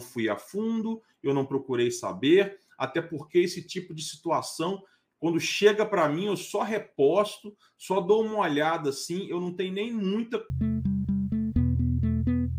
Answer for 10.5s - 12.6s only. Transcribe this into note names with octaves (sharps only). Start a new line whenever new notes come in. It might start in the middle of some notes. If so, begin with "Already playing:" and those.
Already playing: E2 C3
A3
G3
G3
A3
E2 B2 B3
B3
A3
B3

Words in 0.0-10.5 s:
fui a fundo, eu não procurei saber, até porque esse tipo de situação quando chega para mim, eu só reposto, só dou uma olhada assim, eu não tenho nem muita,